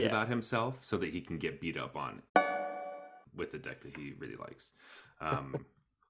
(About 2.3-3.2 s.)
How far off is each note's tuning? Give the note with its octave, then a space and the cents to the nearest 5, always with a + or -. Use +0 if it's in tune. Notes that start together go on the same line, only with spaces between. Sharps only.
D5 -40 F#5 +0